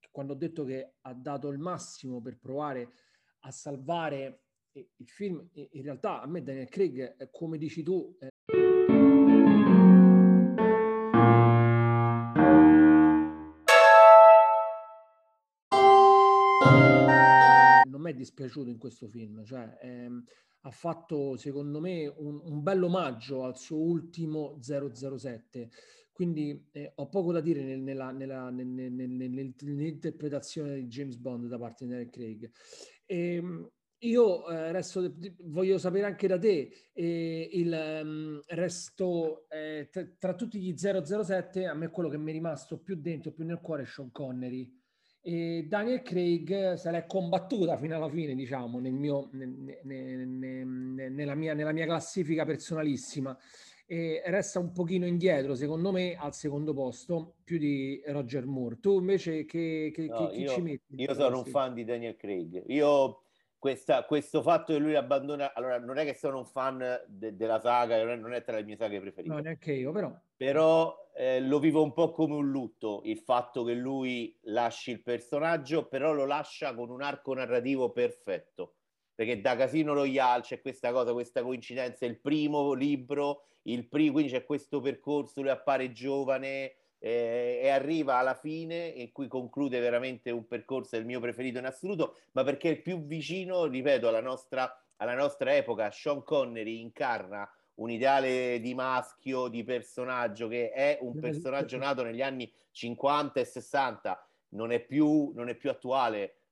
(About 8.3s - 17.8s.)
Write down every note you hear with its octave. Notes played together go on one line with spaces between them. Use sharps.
F#4 A4
A3 C#4 D4 A4
C#4 E4 A4
G#3 C#4 G#4
F#3 A#3 C4
A3
A#2
D#2 D#3
C#5 E5 A5 E6
G4 E5 C6
C3 C#4 D#4 C5 F5
G5 A#5
B3